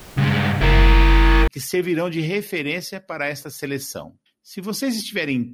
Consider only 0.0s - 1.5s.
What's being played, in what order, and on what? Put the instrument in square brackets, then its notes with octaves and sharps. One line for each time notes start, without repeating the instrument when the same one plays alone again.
[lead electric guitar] G2 G#3 [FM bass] C#3
[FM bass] F#1 [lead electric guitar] E4 A#4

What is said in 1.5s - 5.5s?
que servirão de referência para esta seleção. Se vocês estiverem